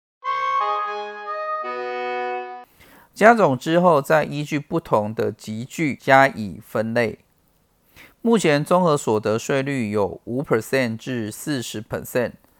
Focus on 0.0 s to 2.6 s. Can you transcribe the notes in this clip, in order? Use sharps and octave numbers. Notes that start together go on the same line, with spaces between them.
C5 C6 C#6
G#4 D#5 G#5
G#3 G#5
D#5
B3 F#4 F#5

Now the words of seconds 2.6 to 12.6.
加总之后再依据不同的集聚加以分类。目前综合所得税率有五 percent 至四十 percent，